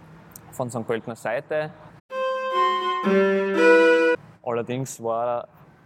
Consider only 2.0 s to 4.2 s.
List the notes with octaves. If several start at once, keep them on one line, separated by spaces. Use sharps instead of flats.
C5
F#4 C6
G3
E4 B4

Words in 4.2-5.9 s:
Allerdings war,